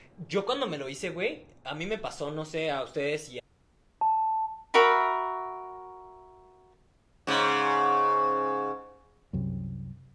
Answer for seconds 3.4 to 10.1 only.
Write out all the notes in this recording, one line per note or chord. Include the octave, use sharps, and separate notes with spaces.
A5
F#4 A#4 E5 B5
G#2 C#3
C2 F#2